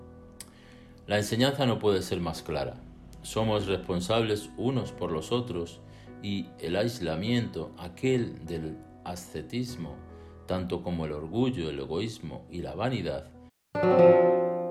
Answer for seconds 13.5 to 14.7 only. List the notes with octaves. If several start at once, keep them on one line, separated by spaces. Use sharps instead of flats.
D4
F#3
C4
F3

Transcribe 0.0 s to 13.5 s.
La enseñanza no puede ser más clara somos responsables unos por los otros y el aislamiento, aquel del ascetismo, tanto como el orgullo, el egoísmo y la vanidad,